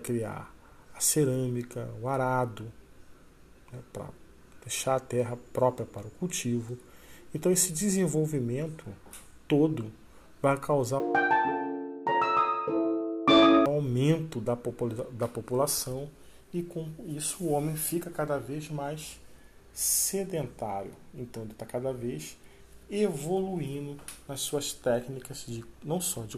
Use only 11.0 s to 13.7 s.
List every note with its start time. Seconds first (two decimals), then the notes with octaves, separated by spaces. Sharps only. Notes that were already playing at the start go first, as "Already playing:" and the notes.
Already playing: D4 F4 A#4 C#5
11.15 G5
11.31 A5
11.45 C#4 F4 A4
12.06 F4 A4 C#5 A#5
12.22 E6
12.37 D#6
12.67 E4 A4 C5
13.28 C#4 E4 A4 C#5 D6
13.42 D#6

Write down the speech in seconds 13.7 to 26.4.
um aumento da, popula da população e com isso o homem fica cada vez mais sedentário. Então, ele está cada vez evoluindo nas suas técnicas de não só de